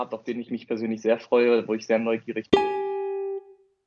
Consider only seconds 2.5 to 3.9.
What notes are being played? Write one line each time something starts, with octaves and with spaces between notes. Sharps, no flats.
G4 G#5